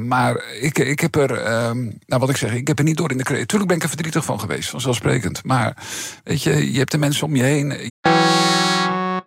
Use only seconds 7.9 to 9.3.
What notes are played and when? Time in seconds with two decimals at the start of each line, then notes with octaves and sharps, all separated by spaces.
8.05 E3 F#3 C#4 G5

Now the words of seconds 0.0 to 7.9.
Maar ik, ik heb er... ehm, nou, wat ik zeg, ik heb er niet door in de kreeg. Tuurlijk ben ik er verdrietig van geweest, vanzelfsprekend. Maar weet je, je hebt de mensen om je heen.